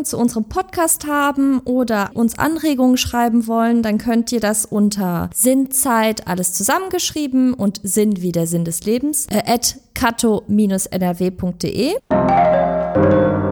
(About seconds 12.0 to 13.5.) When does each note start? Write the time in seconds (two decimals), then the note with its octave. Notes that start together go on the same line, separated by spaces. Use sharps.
12.10 C2 C3 F3 D#5
12.29 G5
12.37 F5
12.45 D#5
12.53 C#5
12.95 G#1 G2 D#3 G3 C5
13.03 C#5
13.11 C5